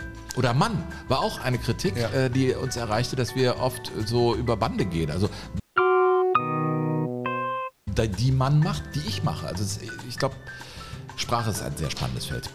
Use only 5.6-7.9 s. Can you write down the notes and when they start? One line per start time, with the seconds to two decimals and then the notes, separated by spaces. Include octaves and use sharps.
5.78 F#4 C6 D6 F6
6.35 B2 D#3 D#6
7.26 C5